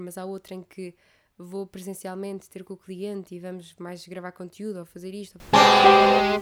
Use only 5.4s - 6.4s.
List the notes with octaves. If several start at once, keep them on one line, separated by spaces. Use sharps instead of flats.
B2 G3 G#3 C4 G#5 A5 D6
G4 G5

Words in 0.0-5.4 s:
mas há outro em que vou presencialmente ter com o cliente e vamos mais gravar conteúdo, ou fazer isto, ou